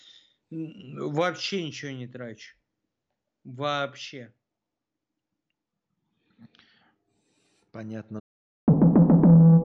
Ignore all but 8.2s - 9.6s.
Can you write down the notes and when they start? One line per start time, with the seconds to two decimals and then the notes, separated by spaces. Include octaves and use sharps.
8.68 C#3
8.82 D#3
8.96 E3
9.10 D#3
9.23 E3